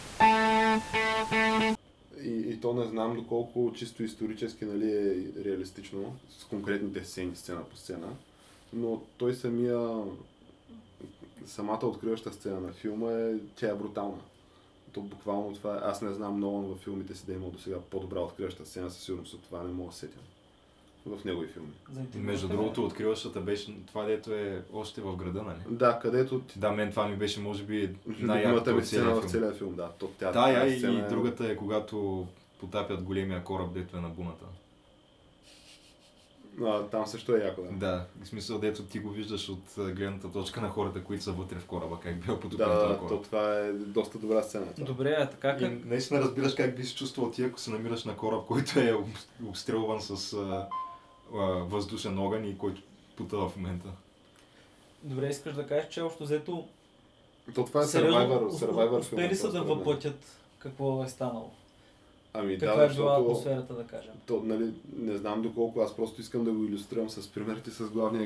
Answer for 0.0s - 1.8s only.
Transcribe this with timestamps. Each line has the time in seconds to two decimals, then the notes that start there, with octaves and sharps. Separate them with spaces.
0.20 A3 A5
0.94 A3
1.32 A3
1.60 A3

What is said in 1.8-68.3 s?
И, и то не знам доколко чисто исторически нали, е реалистично с конкретните сцени, сцена по сцена, но той самия, самата откриваща сцена на филма е, тя е брутална. То буквално това е, аз не знам Нолан във филмите си да е имал до сега по-добра откриваща сцена, със сигурност от това не мога да се сетя. В негови филми. Между другото, откриващата беше това, дето е още в града, нали? Да, където ти- Да, мен това ми беше, може би, най-якото ми сцена целия в филм. целия филм, да. То, тя, Тая тази и сцена е- другата е когато потапят големия кораб, дето е на буната. А, там също е яко, да. Да, в смисъл, дето ти го виждаш от гледната точка на хората, които са вътре в кораба, как бил потопен Да, този да, кораб. то, това е доста добра сцена. Това. Добре, а така И как... наистина разбираш как би се чувствал ти, ако се намираш на кораб, който е об- обстрелван с а, въздушен огън и който потъва в момента. Добре, искаш да кажеш, че общо взето То това е Survivor, Survivor успели са да въплътят какво е станало. Ами Каква да, е била атмосферата, да кажем. То, нали, не знам доколко, аз просто искам да го иллюстрирам с примерите с главния